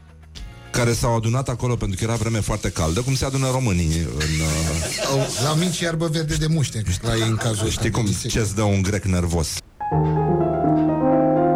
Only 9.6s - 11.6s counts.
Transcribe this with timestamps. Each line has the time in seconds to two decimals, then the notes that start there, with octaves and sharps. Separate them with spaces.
9.80 G#5
9.91 D#2 A4 A5
10.16 G#4 G#5
10.28 F3
10.40 E4 E5
10.54 F5
10.64 D#3 E4 E5
10.88 D#4 D#5
11.00 C4
11.12 E4 E5
11.36 F4 F5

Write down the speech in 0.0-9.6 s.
care s-au adunat acolo pentru că era vreme foarte caldă, cum se adună românii în... Uh, Au, la mici iarbă verde de muște La ei în cazul ăsta. știi cum, ce-ți dă un grec nervos?